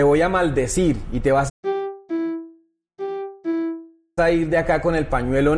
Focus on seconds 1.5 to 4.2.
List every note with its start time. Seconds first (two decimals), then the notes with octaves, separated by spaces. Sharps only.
1.65 G4
2.10 E4
2.99 G4
3.45 E4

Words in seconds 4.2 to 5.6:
a ir de acá con el pañuelo